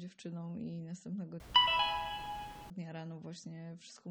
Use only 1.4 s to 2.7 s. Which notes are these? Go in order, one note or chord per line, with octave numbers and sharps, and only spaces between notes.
B5
E5
G#5